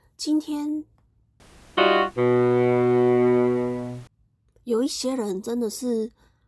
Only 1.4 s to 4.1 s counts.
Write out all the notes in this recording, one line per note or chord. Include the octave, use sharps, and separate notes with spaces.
G3 D#4 F4 F#4
B2